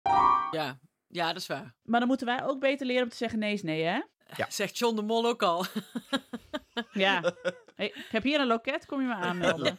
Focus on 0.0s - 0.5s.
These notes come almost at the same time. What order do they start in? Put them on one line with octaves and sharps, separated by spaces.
G5 A#5 D6 B5 C#6